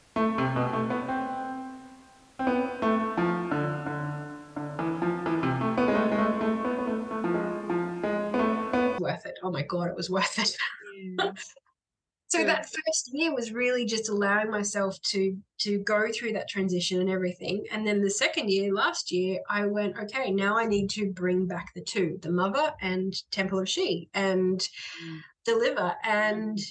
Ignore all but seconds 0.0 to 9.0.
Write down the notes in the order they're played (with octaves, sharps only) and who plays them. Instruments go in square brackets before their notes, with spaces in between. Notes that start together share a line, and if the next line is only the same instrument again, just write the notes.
[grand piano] A3
C3
B2
A3
B3
C4
C4
B3
A3
F3
D3
D3
D3
E3
F3
E3
C3
A3
B3
G#3
A3
G#3
A3
A3
B3
B3
A3
A3
F3
G#3
F3
G#3
B3
A3
B3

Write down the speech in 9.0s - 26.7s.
worth it. Oh my God, it was worth it. Yeah. So that first year was really just allowing myself to to go through that transition and everything. And then the second year last year i went okay now i need to bring back the two the mother and temple of she and mm. deliver. And